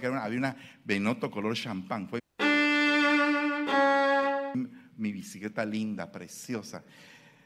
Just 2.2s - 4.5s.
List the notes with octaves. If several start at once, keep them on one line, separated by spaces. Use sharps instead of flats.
D4
C#4